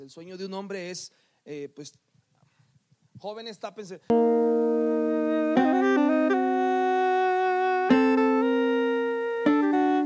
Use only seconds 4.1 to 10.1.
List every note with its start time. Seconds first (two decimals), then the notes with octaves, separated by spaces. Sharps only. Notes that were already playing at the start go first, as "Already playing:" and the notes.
Already playing: A#3 D#4
5.56 C4 F#4
5.65 D#4
5.73 F#4
5.82 G4
5.97 D4
6.09 D#4
6.30 G4
6.34 F#4
7.90 C4 A4
8.17 A4
8.42 A#4
9.46 D4 A4
9.62 G4
9.73 F#4